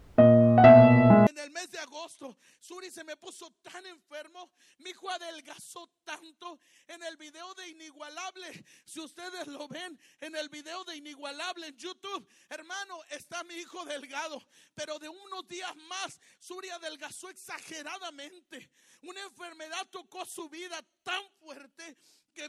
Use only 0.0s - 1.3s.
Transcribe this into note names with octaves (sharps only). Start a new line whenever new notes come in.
A#2 D#5
F#5
B2 E5
G#3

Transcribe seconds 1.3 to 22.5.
en el mes de agosto, Suri se me puso tan enfermo, mi hijo adelgazó tanto en el video de Inigualable. Si ustedes lo ven en el video de Inigualable en YouTube, hermano, está mi hijo delgado, pero de unos días más, Suri adelgazó exageradamente. Una enfermedad tocó su vida tan fuerte que